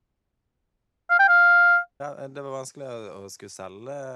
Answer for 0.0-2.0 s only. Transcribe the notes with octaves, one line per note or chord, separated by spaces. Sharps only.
F5
G5
F5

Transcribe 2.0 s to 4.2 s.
Det var vanskelig å, skulle selge